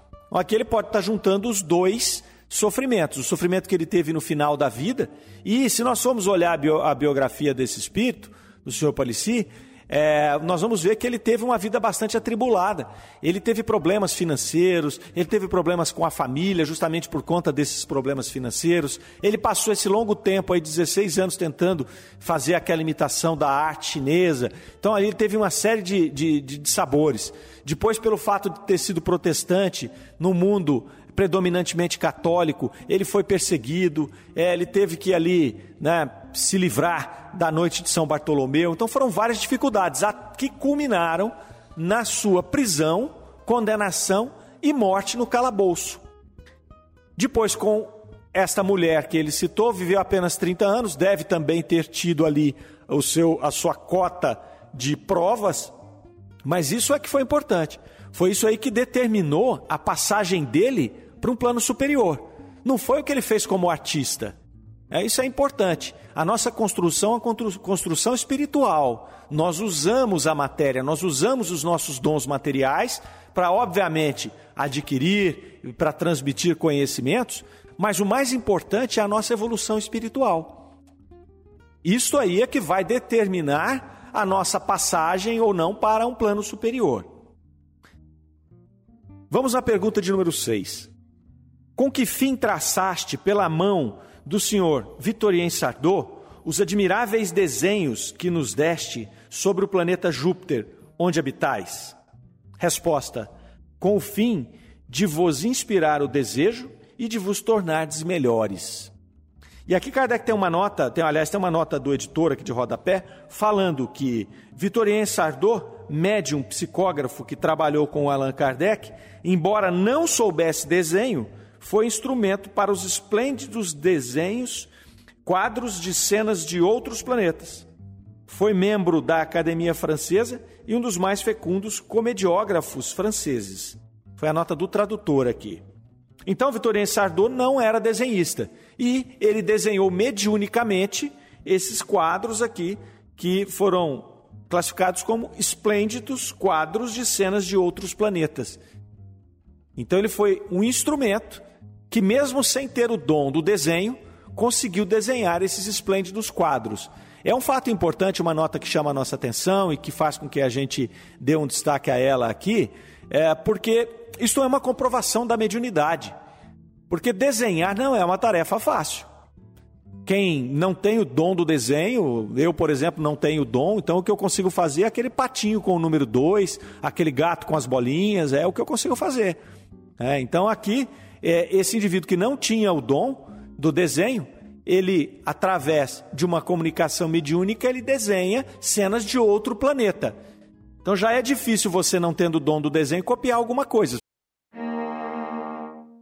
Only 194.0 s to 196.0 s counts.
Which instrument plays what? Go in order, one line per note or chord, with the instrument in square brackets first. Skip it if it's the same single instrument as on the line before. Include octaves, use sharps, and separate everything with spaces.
[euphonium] D#2 [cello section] A#3